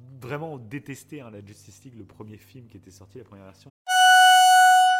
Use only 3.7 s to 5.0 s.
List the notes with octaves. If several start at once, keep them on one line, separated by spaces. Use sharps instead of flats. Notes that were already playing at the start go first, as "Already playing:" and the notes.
F#5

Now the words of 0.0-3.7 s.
vraiment détesté hein, la Justice League, le premier film qui était sorti, la première version,